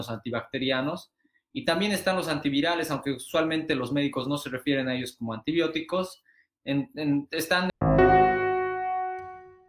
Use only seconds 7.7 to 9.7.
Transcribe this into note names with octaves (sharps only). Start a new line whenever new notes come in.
G#1
F#4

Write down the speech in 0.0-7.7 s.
los antibacterianos y también están los antivirales, aunque usualmente los médicos no se refieren a ellos como antibióticos, están